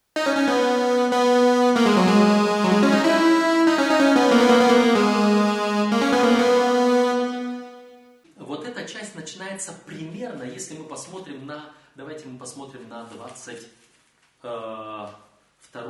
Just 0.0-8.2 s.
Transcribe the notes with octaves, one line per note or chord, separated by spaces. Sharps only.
D#4
C#4
C#4
B3
B3
A#3
G#3
F#3
G#3
F#3
G#3
C#4
D#4
E4
D#4
C#4
D#4
C#4
B3
A#3
B3
A#3
B3
A#3
G#3
A#3
C#4
B3
A#3
B3